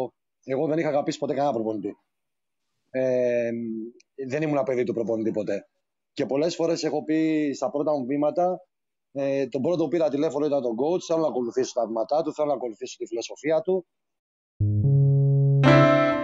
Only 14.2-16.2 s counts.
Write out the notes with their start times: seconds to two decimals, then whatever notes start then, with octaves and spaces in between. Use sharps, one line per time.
14.60 G#2
14.84 C#3
15.64 C4 D4 E4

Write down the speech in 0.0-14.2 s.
εγώ δεν είχα αγαπήσει ποτέ κανένα προπονητή. Ε, δεν ήμουν παιδί του προπονητή ποτέ. Και πολλές φορές έχω πει στα πρώτα μου βήματα, ε, τον πρώτο που πήρα τηλέφωνο ήταν τον coach. Θέλω να ακολουθήσω τα βήματά του, θέλω να ακολουθήσω τη φιλοσοφία του.